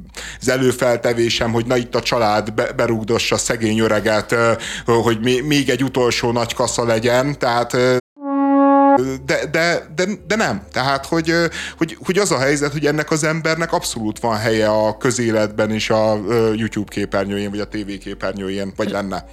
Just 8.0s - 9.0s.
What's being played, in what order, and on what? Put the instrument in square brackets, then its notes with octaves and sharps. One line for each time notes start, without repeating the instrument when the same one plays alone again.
[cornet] C#4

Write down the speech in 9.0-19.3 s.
de, de, de, de nem. Tehát, hogy, hogy, hogy az a helyzet, hogy ennek az embernek abszolút van helye a közéletben és a YouTube képernyőjén, vagy a TV képernyőjén, vagy lenne.